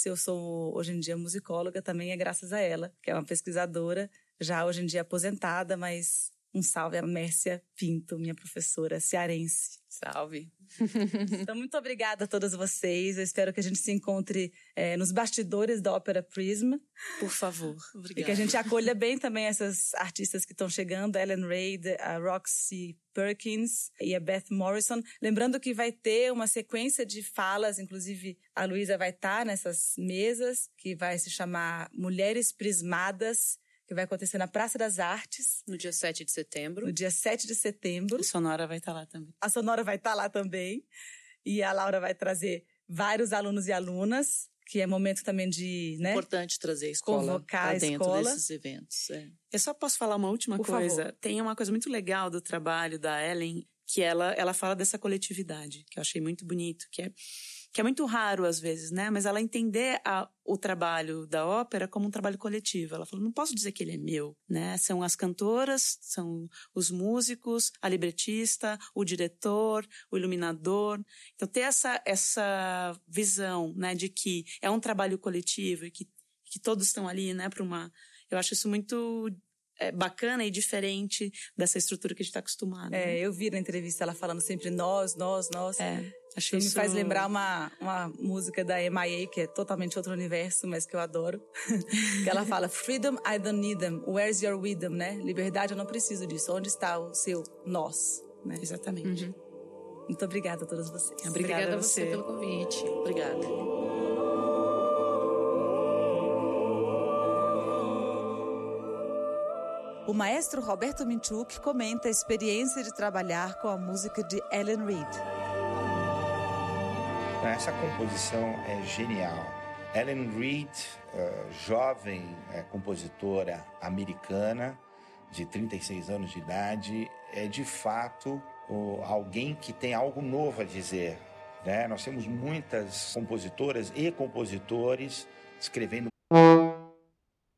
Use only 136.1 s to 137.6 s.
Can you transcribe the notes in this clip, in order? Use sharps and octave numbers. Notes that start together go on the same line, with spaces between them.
E3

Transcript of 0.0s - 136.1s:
se eu sou hoje em dia musicóloga, também é graças a ela, que é uma pesquisadora, já hoje em dia aposentada, mas um salve a Mércia Pinto, minha professora cearense. Salve. então, muito obrigada a todas vocês. Eu espero que a gente se encontre é, nos bastidores da Ópera Prism. Por favor. Obrigada. E que a gente acolha bem também essas artistas que estão chegando, Ellen Reid, a Roxy Perkins e a Beth Morrison. Lembrando que vai ter uma sequência de falas, inclusive a Luísa vai estar nessas mesas, que vai se chamar Mulheres Prismadas que vai acontecer na Praça das Artes. No dia 7 de setembro. No dia 7 de setembro. A Sonora vai estar lá também. A Sonora vai estar lá também. E a Laura vai trazer vários alunos e alunas, que é momento também de, né? Importante trazer a escola convocar a dentro escola. desses eventos. É. Eu só posso falar uma última Por coisa. favor. Tem uma coisa muito legal do trabalho da Ellen, que ela, ela fala dessa coletividade, que eu achei muito bonito, que é que é muito raro às vezes, né? Mas ela entender a, o trabalho da ópera como um trabalho coletivo. Ela falou, não posso dizer que ele é meu, né? São as cantoras, são os músicos, a libretista, o diretor, o iluminador. Então ter essa essa visão, né, de que é um trabalho coletivo e que que todos estão ali, né, para uma eu acho isso muito bacana e diferente dessa estrutura que a gente está acostumado. É, né? eu vi na entrevista ela falando sempre nós, nós, nós. É, acho Que me isso- faz lembrar uma, uma música da MIA, que é totalmente outro universo, mas que eu adoro. que ela fala, Freedom, I don't need them. Where's your wisdom, né? Liberdade, eu não preciso disso. Onde está o seu nós? Né? Exatamente. Muito obrigada a todos vocês. Obrigada Obrigada a a você você. pelo convite. Obrigada. O maestro Roberto Minchuk comenta a experiência de trabalhar com a música de Ellen Reid. Essa composição é genial. Ellen Reid, eh, jovem eh, compositora americana de 36 anos de idade, é de fato alguém que tem algo novo a dizer. né? Nós temos muitas compositoras e compositores escrevendo